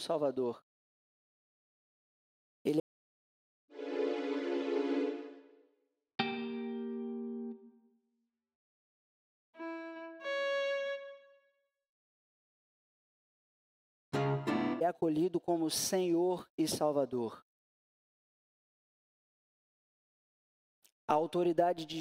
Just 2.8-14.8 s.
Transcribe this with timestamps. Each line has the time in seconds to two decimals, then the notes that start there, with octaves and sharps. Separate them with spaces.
3.68 C#4 D4 F4 G#4 A4 B4
6.20 A#3 G4 G5
9.57 E4
10.22 C#5
14.13 C#3 C#4 G#4 D#5 F5
14.47 A3 B3 D4 E4 F4